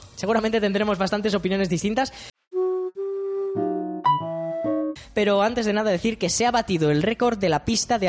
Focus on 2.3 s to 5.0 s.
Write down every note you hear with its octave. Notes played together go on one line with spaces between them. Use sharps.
F#4
G4
F#3 D#4 F4
D3 B5
E3 E5
D#4 C#5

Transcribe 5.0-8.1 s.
pero antes de nada decir que se ha batido el récord de la pista de